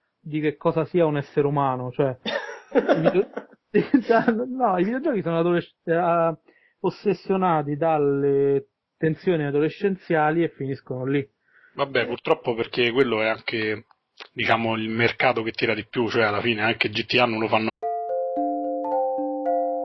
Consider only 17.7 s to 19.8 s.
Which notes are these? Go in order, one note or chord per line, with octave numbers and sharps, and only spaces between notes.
A4 F5
C5
D4 F5
C5
A5
C5 G5
D4
C5 F5